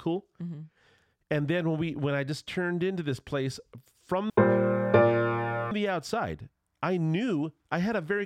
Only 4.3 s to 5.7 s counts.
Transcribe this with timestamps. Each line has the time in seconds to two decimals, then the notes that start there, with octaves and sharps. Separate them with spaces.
4.37 A#2 G3 C5
4.94 A#2 D5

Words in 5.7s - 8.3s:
the outside, I knew I had a very